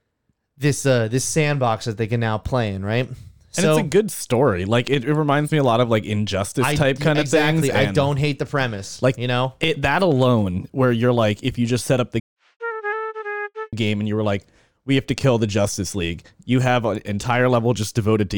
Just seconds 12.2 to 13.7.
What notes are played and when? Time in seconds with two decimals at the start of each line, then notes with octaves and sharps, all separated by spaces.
12.61 A#4
12.71 A4
12.82 G#4
12.93 A4
13.14 A4
13.24 G#4
13.55 A4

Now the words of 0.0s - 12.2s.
this uh this sandbox that they can now play in, right? and it's a good story. Like it, it reminds me a lot of like injustice I- type kind of things. exactly. things. I don't hate the premise. Like you know, it that alone where you're like if you just set up the